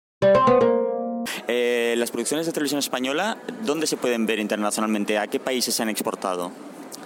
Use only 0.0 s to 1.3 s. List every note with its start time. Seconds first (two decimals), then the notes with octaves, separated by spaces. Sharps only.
0.22 G3
0.35 C4
0.47 B3
0.61 A#3